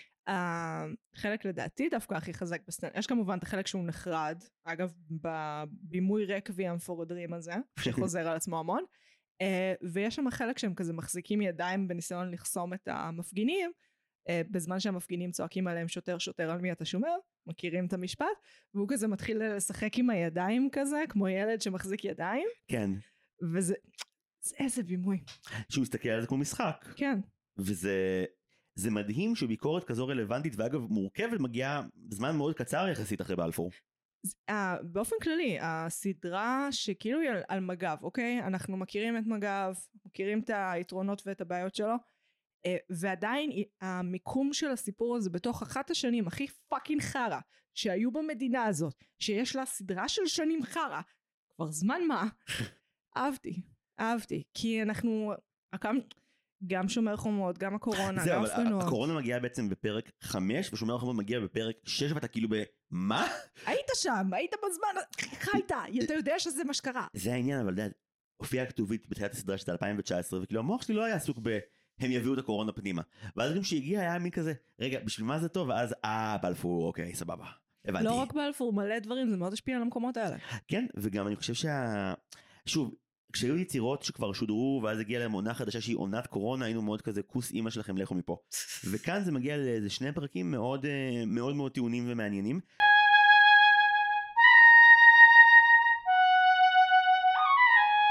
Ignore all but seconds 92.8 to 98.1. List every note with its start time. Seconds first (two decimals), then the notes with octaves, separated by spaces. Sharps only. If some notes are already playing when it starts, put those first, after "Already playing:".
Already playing: G#5
94.36 A#5
94.44 B5
94.50 A#5
96.06 F#5
97.36 D#6
97.46 C#6
97.56 B5
97.67 A#5
97.76 G#5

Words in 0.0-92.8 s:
החלק לדעתי דווקא הכי חזק בסצנה, יש כמובן את החלק שהוא נחרד, אגב בבימוי רקוויאם פור הדרים הזה, שחוזר על עצמו המון, אה, ויש שם חלק שהם כזה מחזיקים ידיים בניסיון לחסום את המפגינים, אה, בזמן שהמפגינים צועקים עליהם שוטר שוטר על מי אתה שומר, מכירים את המשפט, והוא כזה מתחיל לשחק עם הידיים כזה, כמו ילד שמחזיק ידיים, כן. וזה, זה איזה בימוי, שהוא מסתכל על זה כמו משחק כן. וזה זה מדהים שביקורת כזו רלוונטית ואגב מורכבת מגיעה בזמן מאוד קצר יחסית אחרי בלפור. אה, באופן כללי, הסדרה שכאילו היא על, על מג"ב, אוקיי? אנחנו מכירים את מג"ב, מכירים את היתרונות ואת הבעיות שלו. אה, ועדיין המיקום של הסיפור הזה בתוך אחת השנים הכי fucking חרא שהיו במדינה הזאת, שיש לה סדרה של שנים חרא, כבר זמן מה, אהבתי, אהבתי, כי אנחנו, הקם, גם שומר חומות, גם הקורונה, גם הפגנות. הקורונה מגיעה בעצם בפרק 5, ושומר החומות מגיע בפרק 6, ואתה כאילו ב... מה? היית שם, היית בזמן, חיית, אתה יודע שזה מה שקרה. זה העניין, אבל אתה יודע, הופיעה כתובית בתחילת הסדרה של 2019, וכאילו המוח שלי לא היה עסוק ב... הם יביאו את הקורונה פנימה. ואז גם כשהגיע היה מין כזה, רגע, בשביל מה זה טוב? ואז, אה, בלפור, אוקיי, סבבה. הבנתי. לא רק בלפור, מלא דברים, זה מאוד השפיע על המקומות האלה. כן, וגם אני חושב שה... שוב, כשהיו יצירות שכבר שודרו, ואז הגיעה להם עונה חדשה שהיא עונת קורונה, היינו מאוד כזה, כוס אימא שלכם, לכו מפה. וכאן זה מגיע לאיזה שני פרקים מאוד אה, מאוד מאוד טעונים ומעניינים.